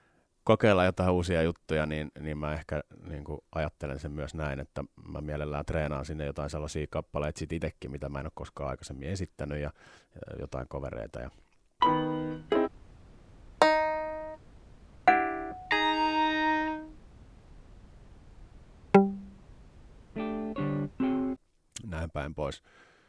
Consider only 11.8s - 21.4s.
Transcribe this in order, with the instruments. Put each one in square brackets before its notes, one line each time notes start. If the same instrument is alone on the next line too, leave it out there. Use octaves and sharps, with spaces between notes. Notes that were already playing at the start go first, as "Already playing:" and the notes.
[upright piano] D#3 B3 F#7 [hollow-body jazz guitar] B5
[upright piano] C4 D#4 E4 [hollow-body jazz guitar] G#4
[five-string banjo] D#4
[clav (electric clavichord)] D4 E4 G4 [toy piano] F#5
[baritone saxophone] D#4 [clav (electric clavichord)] G#4 [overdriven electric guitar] A#5
[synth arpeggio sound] G3
[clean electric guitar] A3 D4 G4
D3 G3 D4 C5 C#5
C4 F#4 G#4 C#5 G5